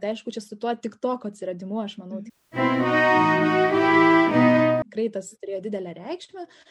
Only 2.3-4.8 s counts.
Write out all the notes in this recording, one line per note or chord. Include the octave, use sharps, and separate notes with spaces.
B2 C4 E4
D#4 F#4
A2 E3
D#4 F#4
A2 E3 E4 G4
B2 B3 D#4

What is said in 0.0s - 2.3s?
Tai aišku, čia su tuo tik toko atsiradimu, aš manau, mhm.